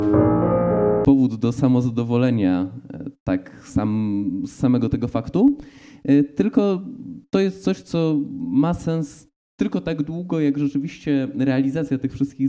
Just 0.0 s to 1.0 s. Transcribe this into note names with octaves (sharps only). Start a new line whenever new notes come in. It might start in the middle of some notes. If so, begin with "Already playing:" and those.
Already playing: G#2 G#3
A#1
F3
G#3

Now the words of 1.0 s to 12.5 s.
powód do samozadowolenia tak sam, z samego tego faktu, E, tylko to jest coś, co ma sens tylko tak długo, jak rzeczywiście realizacja tych wszystkich